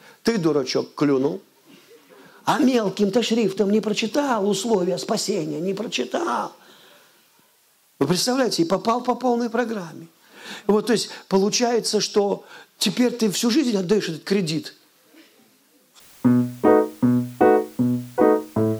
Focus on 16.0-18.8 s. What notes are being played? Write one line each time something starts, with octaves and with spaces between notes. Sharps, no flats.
B2
A3 D#4 F#4 B4
B2
A3 D#4 F#4 B4
B2
A3 D#4 F#4 B4
A2